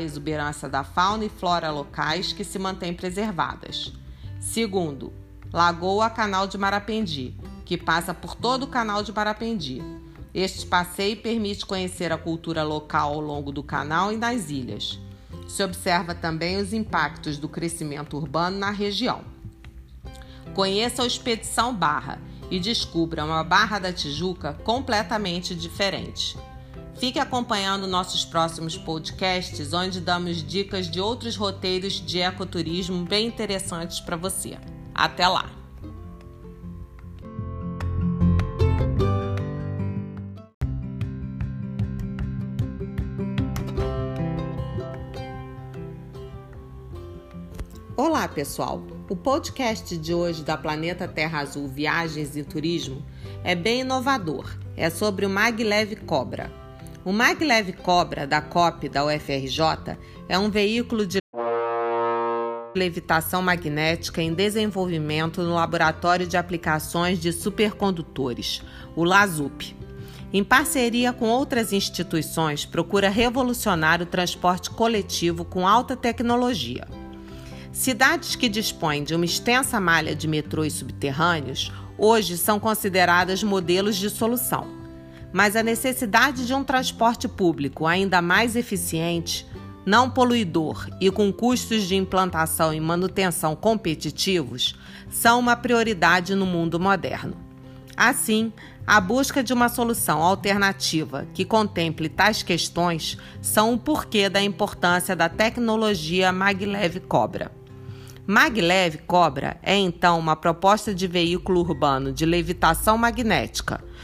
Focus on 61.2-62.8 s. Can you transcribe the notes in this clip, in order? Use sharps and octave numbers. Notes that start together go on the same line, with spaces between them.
A#2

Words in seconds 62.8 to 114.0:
levitação magnética em desenvolvimento no Laboratório de Aplicações de Supercondutores, o LASUP. Em parceria com outras instituições, procura revolucionar o transporte coletivo com alta tecnologia. Cidades que dispõem de uma extensa malha de metrôs subterrâneos hoje são consideradas modelos de solução mas a necessidade de um transporte público ainda mais eficiente, não poluidor e com custos de implantação e manutenção competitivos são uma prioridade no mundo moderno. Assim, a busca de uma solução alternativa que contemple tais questões são o porquê da importância da tecnologia maglev Cobra. Maglev Cobra é então uma proposta de veículo urbano de levitação magnética,